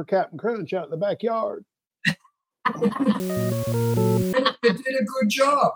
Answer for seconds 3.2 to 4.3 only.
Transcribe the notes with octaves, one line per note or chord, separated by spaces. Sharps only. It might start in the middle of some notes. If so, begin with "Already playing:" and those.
Already playing: F#3
D#5
A#2
C#5
A#2
A#4
F#3 A4